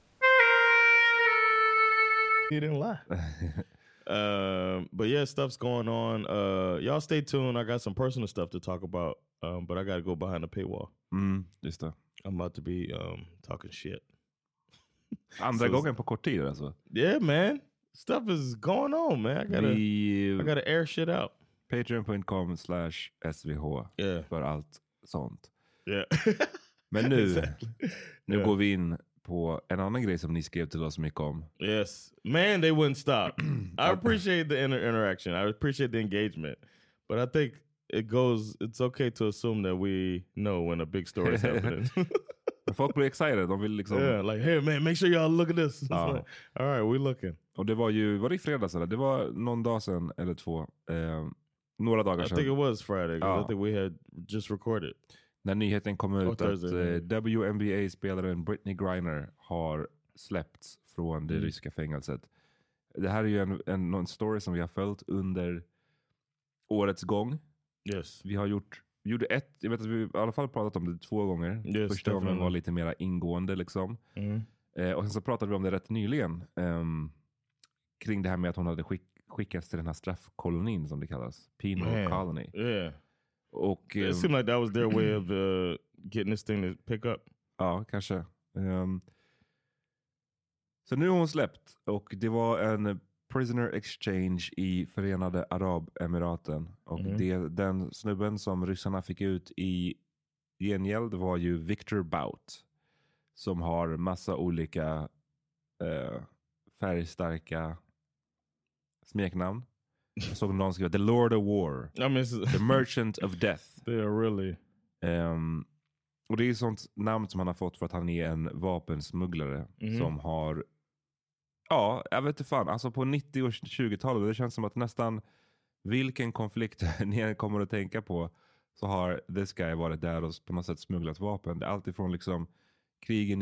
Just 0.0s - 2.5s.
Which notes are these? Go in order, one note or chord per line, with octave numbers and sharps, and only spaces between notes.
C5
A#4
A#4
A4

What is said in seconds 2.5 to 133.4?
he didn't lie. um, but yeah, stuff's going on. Uh, y'all stay tuned. I got some personal stuff to talk about, um, but I got to go behind the paywall. Mm, just det. I'm about to be um, talking shit. Andra Så- gången på kort tid alltså. Yeah, man. Stuff is going on, man. I gotta, I Vi, gotta air shit out. Patreon.com slash SVH Yeah. för allt sånt. Yeah. Men nu, Exactly. nu Yeah. går vi in på en annan grej som ni skrev till oss mycket om. Yes, man, they wouldn't stop. I appreciate the inter- interaction. I appreciate the engagement, but I think it goes. It's okay to assume that we know when a big story is happening. Folk blir excited. De vill liksom... yeah, like hey man, make sure y'all look at this. Oh. like, All right, we're looking. Och det var ju, var det i fredags eller? Det var någon dag sedan eller två. Eh, några dagar I sedan. think it was Friday. Oh. I think we had just recorded. När nyheten kom ut att eh, WNBA-spelaren Britney Griner har släppts från det Mm. ryska fängelset. Det här är ju en, en, en story som vi har följt under årets gång. Yes. Vi har gjort, vi gjorde ett, jag vet att vi i alla fall pratat om det två gånger. Yes, Första gången var lite mer ingående liksom. Mhm. Eh, och sen så pratade vi om det rätt nyligen. ehm, kring det här med att hon hade skick, skickats till den här straffkolonin som det kallas. Penal Man. colony. Yeah. Och, It ehm, seemed like that was their way of uh, getting this thing to pick up. Ja, kanske. Ehm, så nu är hon släppt och det var en prisoner exchange i Förenade Arabemiraten. Och det, den snubben som ryssarna fick ut i gengäld var ju Victor Bout. Som har massa olika eh, färgstarka smeknamn. Jag såg någon skriva The Lord of War. Mean, it's, The Merchant of Death. they are really. Ehm, och det är ett sånt namn som han har fått för att han är en vapensmugglare som har, ja, jag vet inte fan, alltså på 90 och 20-talet, det känns som att nästan vilken konflikt ni än kommer att tänka på så har this guy varit där och på något sätt smugglat vapen. Det är alltifrån liksom krigen